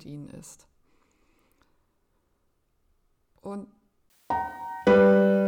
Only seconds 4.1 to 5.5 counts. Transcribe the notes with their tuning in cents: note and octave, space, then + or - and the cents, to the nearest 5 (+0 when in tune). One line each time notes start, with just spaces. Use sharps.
F#5 +45 A#5 +0
G3 +0 B4 +0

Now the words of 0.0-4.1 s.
ihnen ist. Und